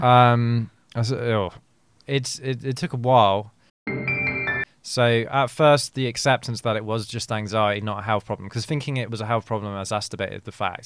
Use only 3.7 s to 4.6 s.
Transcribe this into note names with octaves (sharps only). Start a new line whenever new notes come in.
F2 C3 G3 C7
D7
C7
A6